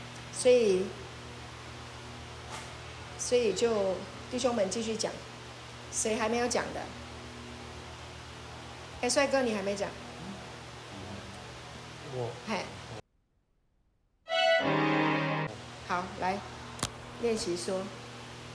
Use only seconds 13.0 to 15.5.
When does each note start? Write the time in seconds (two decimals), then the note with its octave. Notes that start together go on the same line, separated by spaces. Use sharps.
14.31 E5 F#5 F#6
14.62 D#3 G3 G#3 C#4 C5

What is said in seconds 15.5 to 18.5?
好，来练习说，